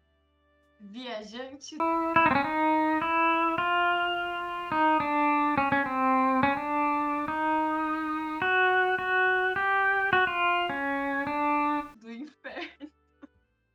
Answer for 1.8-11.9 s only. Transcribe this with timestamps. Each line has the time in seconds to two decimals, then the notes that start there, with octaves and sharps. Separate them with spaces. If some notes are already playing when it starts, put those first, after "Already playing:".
Already playing: E4
2.16 E4
2.26 D#4
2.31 C4
2.35 C#4
2.44 D#4
3.02 E4
3.58 F4
4.72 D#4
5.00 D4
5.58 C#4
5.72 C#4
5.86 C4
6.43 C#4
6.57 D4
7.28 D#4
8.42 F#4
8.99 F#4
9.56 G4
10.13 F#4
10.27 F4
10.70 C#4
11.27 D4